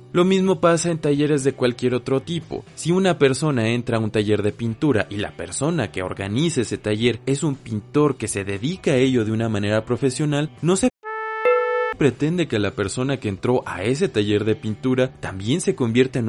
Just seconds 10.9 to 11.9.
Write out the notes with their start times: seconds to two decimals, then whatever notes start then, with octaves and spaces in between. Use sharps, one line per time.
11.06 A4
11.45 B4